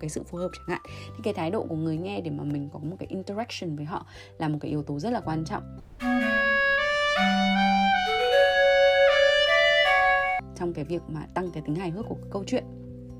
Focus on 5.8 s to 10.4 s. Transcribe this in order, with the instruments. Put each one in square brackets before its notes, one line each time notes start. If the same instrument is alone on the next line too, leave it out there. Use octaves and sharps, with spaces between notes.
[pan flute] B3 [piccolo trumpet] C#5
[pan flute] A3
[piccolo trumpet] D5
[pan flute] G3 [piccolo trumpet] F#5
[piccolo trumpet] G5
F#5
[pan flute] A4
B4
C#5
[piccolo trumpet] D5
[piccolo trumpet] D5 [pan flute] E5
[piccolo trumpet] C#5 [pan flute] F#5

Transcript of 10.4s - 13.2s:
trong cái việc mà tăng cái tính hài hước của cái câu chuyện